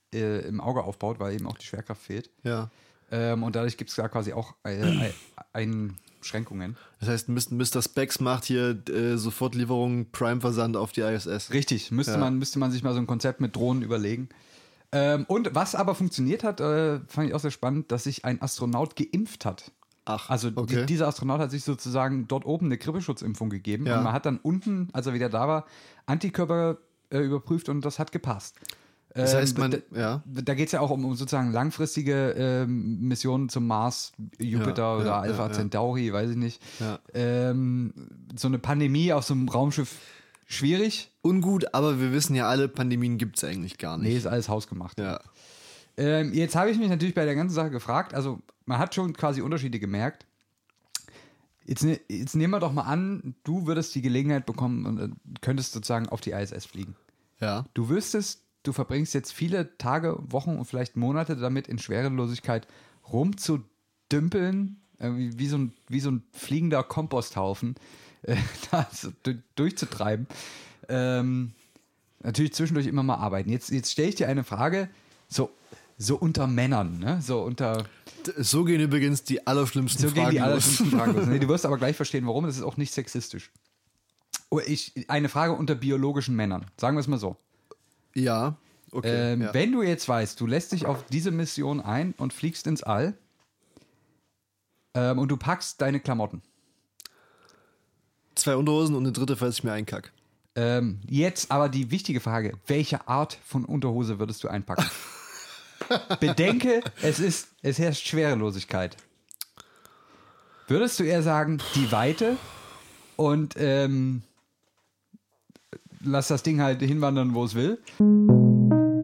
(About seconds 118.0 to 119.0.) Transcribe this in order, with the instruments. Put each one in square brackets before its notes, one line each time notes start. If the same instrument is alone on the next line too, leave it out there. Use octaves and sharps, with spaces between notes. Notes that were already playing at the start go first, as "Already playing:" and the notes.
Already playing: [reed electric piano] G#3
B2
D#4